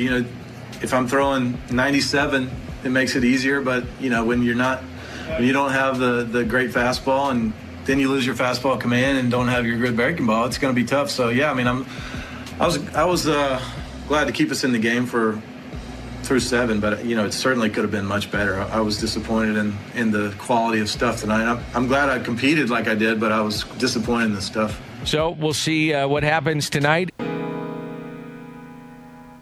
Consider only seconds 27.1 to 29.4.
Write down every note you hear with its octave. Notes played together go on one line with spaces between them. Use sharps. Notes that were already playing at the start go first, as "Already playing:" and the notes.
C#3 E3 G#3 A#3 B3 D#4